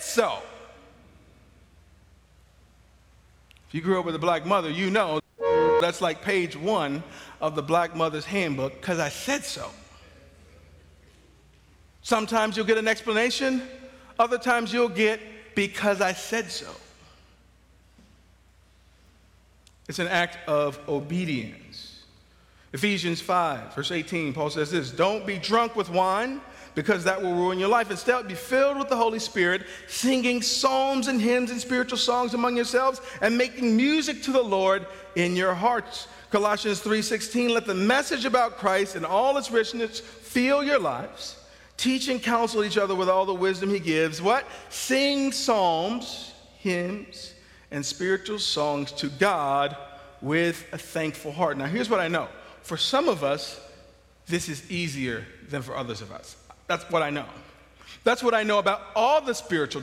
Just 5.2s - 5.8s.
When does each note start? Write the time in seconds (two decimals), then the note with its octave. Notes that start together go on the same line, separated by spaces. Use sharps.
5.41 E2 A#4 C#5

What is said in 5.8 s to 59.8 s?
that's like page one of the black mother's handbook because I said so. Sometimes you'll get an explanation, other times you'll get because I said so. It's an act of obedience. Ephesians 5, verse 18, Paul says this Don't be drunk with wine, because that will ruin your life. Instead, be filled with the Holy Spirit, singing psalms and hymns and spiritual songs among yourselves, and making music to the Lord in your hearts. Colossians 3:16, let the message about Christ and all its richness fill your lives Teach and counsel each other with all the wisdom he gives. What? Sing psalms, hymns, and spiritual songs to God with a thankful heart. Now, here's what I know. For some of us, this is easier than for others of us. That's what I know. That's what I know about all the spiritual